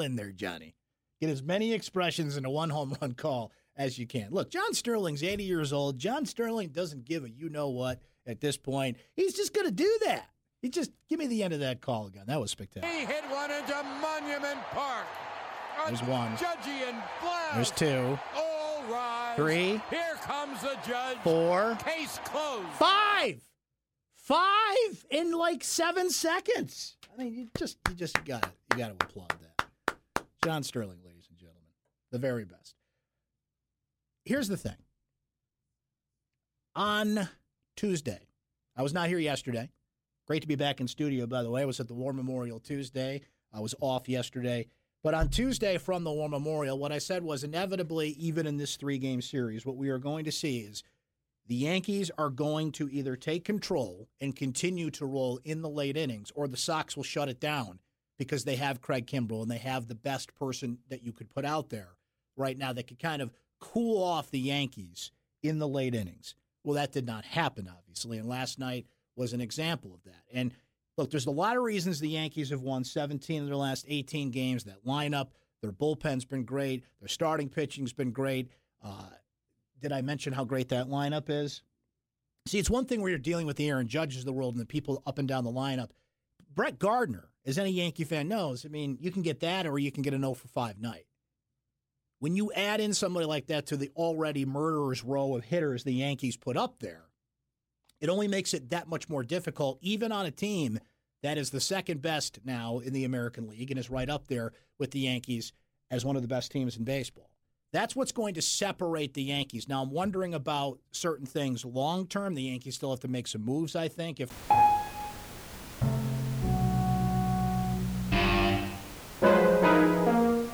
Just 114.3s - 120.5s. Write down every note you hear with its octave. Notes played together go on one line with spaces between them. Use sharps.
G#5
C3 A3
B1 F#4
F1 G2 F4
F3 F#3 G#3 B4 C5
F3 D#4 E4 G#4 A#4 B4
A#3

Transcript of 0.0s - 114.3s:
in there, Johnny. Get as many expressions in a one home run call as you can. Look, John Sterling's 80 years old. John Sterling doesn't give a you know what at this point. He's just going to do that. He just give me the end of that call again. That was spectacular. He hit one into Monument Park. There's one. Judgian blast. There's two. All rise. Three. Here comes the judge. Four. Case closed. Five. Five in like seven seconds. I mean, you just you just got it. you got to applaud that. John Sterling, ladies and gentlemen, the very best. Here's the thing. On Tuesday. I was not here yesterday. Great to be back in studio, by the way. I was at the War Memorial Tuesday. I was off yesterday. But on Tuesday from the War Memorial, what I said was inevitably, even in this three game series, what we are going to see is the Yankees are going to either take control and continue to roll in the late innings, or the Sox will shut it down because they have Craig Kimbrel and they have the best person that you could put out there right now that could kind of cool off the Yankees in the late innings. Well, that did not happen, obviously. And last night was an example of that. And look, there's a lot of reasons the Yankees have won 17 of their last 18 games. That lineup, their bullpen's been great, their starting pitching's been great. Uh, did I mention how great that lineup is? See, it's one thing where you're dealing with the Aaron Judges of the world and the people up and down the lineup. Brett Gardner, as any Yankee fan knows, I mean, you can get that or you can get an 0 for 5 night. When you add in somebody like that to the already murderer's row of hitters the Yankees put up there, it only makes it that much more difficult, even on a team that is the second best now in the American League and is right up there with the Yankees as one of the best teams in baseball. That's what's going to separate the Yankees. Now, I'm wondering about certain things long term. The Yankees still have to make some moves, I think, if